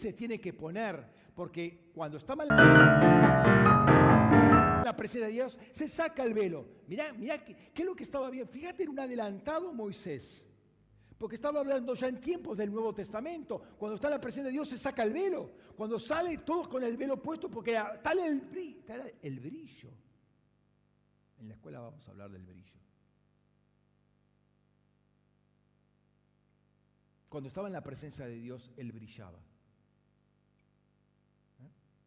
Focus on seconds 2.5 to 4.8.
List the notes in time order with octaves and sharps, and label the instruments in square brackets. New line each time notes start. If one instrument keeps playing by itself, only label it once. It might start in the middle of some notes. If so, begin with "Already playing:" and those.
Already playing: [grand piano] D2 F6
C3 D#3 F#6
F#6
D2 F6
D3 F3
C2
A#2 G3
F#1 D#6
F2 C3 D#3
A1
G2 D3 G3 A#3
E2 E6